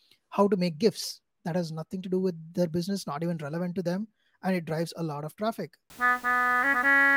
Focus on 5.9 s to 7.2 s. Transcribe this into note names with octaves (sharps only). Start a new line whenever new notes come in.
B3
B3
C#4
B3
C#4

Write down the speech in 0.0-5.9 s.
how to make gifts that has nothing to do with their business, not even relevant to them, and it drives a lot of traffic.